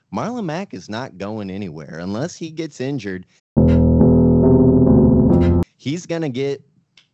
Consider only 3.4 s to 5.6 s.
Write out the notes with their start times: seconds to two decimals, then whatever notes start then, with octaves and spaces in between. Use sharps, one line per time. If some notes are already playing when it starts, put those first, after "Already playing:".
3.57 E1
4.00 E1
4.43 C3
4.86 D2
5.30 F2